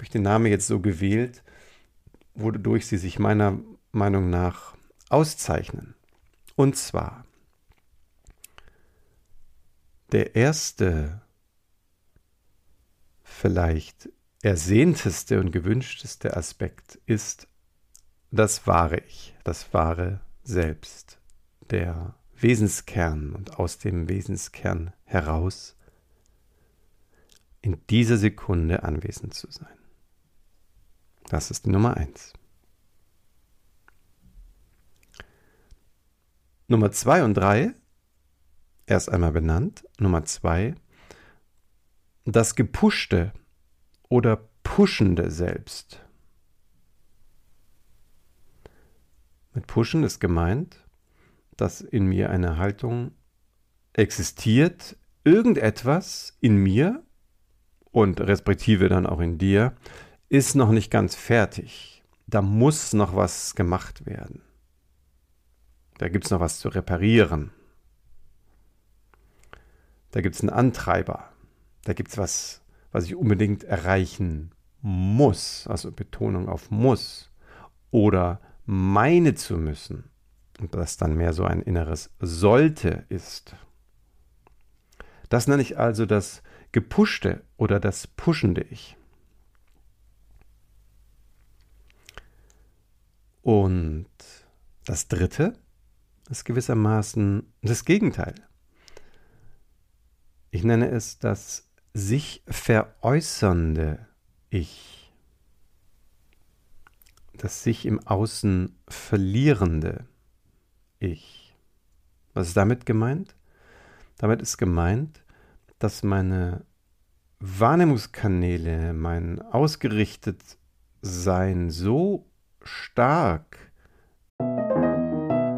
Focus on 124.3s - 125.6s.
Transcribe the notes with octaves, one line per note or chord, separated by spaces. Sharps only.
B2 E5
A3 D#5
C5
E2
D#5
E2
D#3
B2 E5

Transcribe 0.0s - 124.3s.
ich den Namen jetzt so gewählt, wodurch sie sich meiner Meinung nach auszeichnen. Und zwar der erste vielleicht ersehnteste und gewünschteste Aspekt ist das wahre Ich, das wahre Selbst, der Wesenskern und aus dem Wesenskern heraus in dieser Sekunde anwesend zu sein. Das ist die Nummer eins. Nummer zwei und drei, erst einmal benannt. Nummer zwei, das gepushte oder pushende Selbst. Mit pushen ist gemeint, dass in mir eine Haltung existiert irgendetwas in mir und respektive dann auch in dir, ist noch nicht ganz fertig. Da muss noch was gemacht werden. Da gibt es noch was zu reparieren. Da gibt es einen Antreiber. Da gibt es was, was ich unbedingt erreichen muss. Also Betonung auf muss. Oder meine zu müssen. Und das dann mehr so ein inneres sollte ist. Das nenne ich also das gepushte oder das pushende Ich. Und das dritte ist gewissermaßen das Gegenteil. Ich nenne es das sich veräußernde Ich. Das sich im Außen verlierende Ich. Was ist damit gemeint? Damit ist gemeint, dass meine Wahrnehmungskanäle, mein ausgerichtet Sein so stark